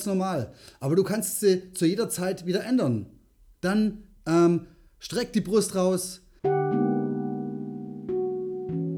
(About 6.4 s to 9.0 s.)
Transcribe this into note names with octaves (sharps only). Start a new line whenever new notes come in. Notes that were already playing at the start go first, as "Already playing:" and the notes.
D3 G4 F#5
G#3 A#3 B3 D#4
F#4
E3 C#4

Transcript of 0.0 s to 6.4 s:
normal. Aber du kannst sie zu jeder Zeit wieder ändern. Dann ähm, streck die Brust raus,